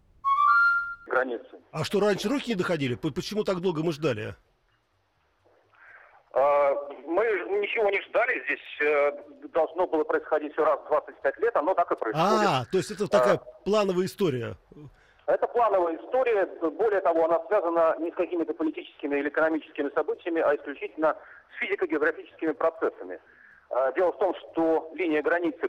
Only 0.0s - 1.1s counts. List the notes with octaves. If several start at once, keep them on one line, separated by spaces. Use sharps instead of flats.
C#6
D6
F6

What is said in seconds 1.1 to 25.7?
границы. А что, раньше руки не доходили? Почему так долго мы ждали? Э, Мы ничего не ждали, здесь э, должно было происходить все раз в 25 лет, оно так и происходит. А, то есть это такая плановая история. Это плановая история, более того, она связана не с какими-то политическими или экономическими событиями, а исключительно с физико-географическими процессами. Э, Дело в том, что линия границы